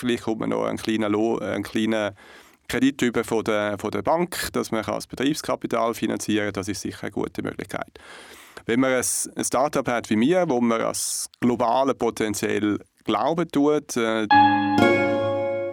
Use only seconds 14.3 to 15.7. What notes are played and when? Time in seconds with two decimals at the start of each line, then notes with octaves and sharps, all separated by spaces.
14.31 G#2 D4 G#5
14.78 F4 C#5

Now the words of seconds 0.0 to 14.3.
Vielleicht kommt man noch einen kleinen, einen kleinen Kredit über von der, von der Bank, dass man das Betriebskapital finanzieren kann, das ist sicher eine gute Möglichkeit. Wenn man ein, Startup hat wie mir, wo man das globale Potenzial glauben tut, äh,